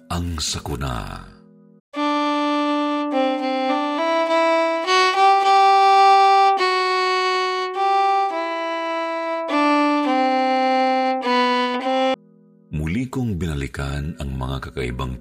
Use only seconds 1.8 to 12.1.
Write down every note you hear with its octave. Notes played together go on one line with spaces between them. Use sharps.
D4
C4
C4
D4
E4
E4
F#4
G4
G4
F#4
G4
E4
D4
C4
B3
C4